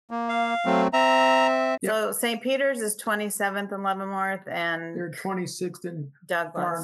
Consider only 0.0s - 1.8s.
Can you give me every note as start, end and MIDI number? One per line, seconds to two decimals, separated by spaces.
0.11 0.54 58
0.29 0.82 77
0.66 0.88 54
0.66 0.88 57
0.66 0.88 60
0.93 1.75 60
0.93 1.75 76
0.93 1.47 82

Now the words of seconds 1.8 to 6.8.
So St. Peter's is 27th and Leavenworth and they're 26th in Douglas.